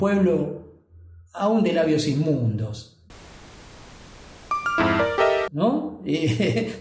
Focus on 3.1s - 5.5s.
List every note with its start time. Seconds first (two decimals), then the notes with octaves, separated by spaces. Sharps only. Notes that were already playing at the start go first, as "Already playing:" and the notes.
4.51 D6
4.66 F6
4.78 F2 G#2 E4
4.99 A#4 D5
5.18 G4 A4 A#4 D#5 E5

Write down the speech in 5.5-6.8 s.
¿no? Eh,